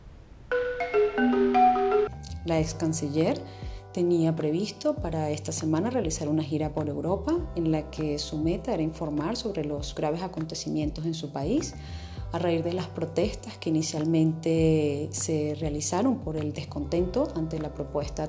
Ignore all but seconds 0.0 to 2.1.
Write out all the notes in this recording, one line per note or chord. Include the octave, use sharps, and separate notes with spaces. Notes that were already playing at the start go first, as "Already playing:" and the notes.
B4
F5
G#4
B3
G4
F#5
G4
G#4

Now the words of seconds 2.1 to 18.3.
La ex canciller tenía previsto para esta semana realizar una gira por Europa en la que su meta era informar sobre los graves acontecimientos en su país a raíz de las protestas que inicialmente se realizaron por el descontento ante la propuesta